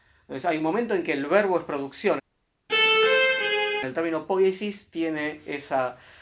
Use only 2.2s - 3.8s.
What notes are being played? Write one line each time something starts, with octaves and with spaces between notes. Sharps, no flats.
A4
C5
G#4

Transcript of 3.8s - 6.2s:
El término poiesis tiene esa